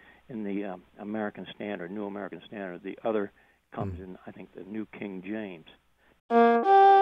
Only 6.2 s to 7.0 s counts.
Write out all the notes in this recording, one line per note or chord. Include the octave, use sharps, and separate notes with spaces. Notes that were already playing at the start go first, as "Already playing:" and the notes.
A#3
G4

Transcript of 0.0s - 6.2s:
in the um, American Standard, New American Standard. The other comes in, I think, the New King James.